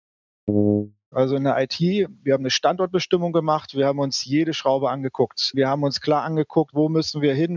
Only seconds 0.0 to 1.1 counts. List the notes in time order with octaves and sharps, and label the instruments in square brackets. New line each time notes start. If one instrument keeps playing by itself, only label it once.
[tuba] G#2